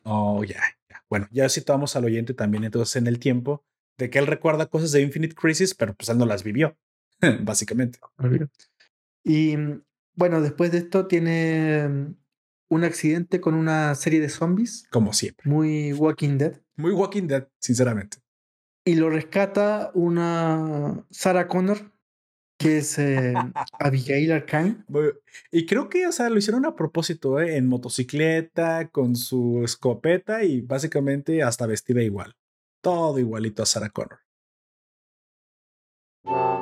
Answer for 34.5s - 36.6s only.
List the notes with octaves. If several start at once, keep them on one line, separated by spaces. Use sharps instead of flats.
F#2 C3 A5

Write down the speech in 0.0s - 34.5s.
Oh, ya, ya. Bueno, ya situamos al oyente también entonces en el tiempo de que él recuerda cosas de Infinite Crisis, pero pues él no las vivió, básicamente. Y mm, bueno, después de esto tiene mm, un accidente con una serie de zombies Como siempre. muy Walking Dead Muy Walking Dead, sinceramente. y lo rescata una Sarah Connor que es eh, Abigail Arcane. Y creo que, o sea, lo hicieron a propósito, ¿eh? en motocicleta, con su escopeta y básicamente hasta vestida igual. Todo igualito a Sarah Connor.